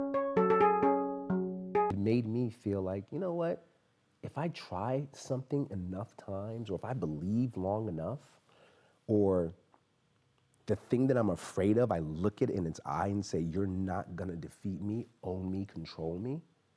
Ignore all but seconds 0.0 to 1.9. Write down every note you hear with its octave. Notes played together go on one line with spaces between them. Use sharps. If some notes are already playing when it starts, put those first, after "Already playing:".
Already playing: C#4
C#5
F#3 A4
A4
G#4
C#4 G#4
F#3
G#4